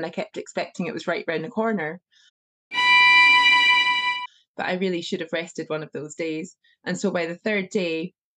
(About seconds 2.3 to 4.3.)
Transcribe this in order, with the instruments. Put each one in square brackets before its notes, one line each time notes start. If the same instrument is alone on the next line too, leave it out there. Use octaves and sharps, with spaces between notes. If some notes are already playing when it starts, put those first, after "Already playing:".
[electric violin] B5 D7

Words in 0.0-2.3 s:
And I kept expecting it was right round the corner.